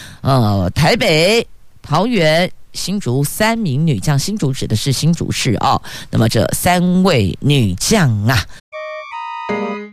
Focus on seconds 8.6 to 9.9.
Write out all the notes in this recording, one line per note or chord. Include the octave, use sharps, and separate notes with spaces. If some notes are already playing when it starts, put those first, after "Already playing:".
D#5 C#6 D6
A#5 B5 D#6
G3 G#3 A#3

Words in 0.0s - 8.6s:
呃台北、桃园、新竹三名女将。新竹指的是新竹市哦。那么这三位女将啊，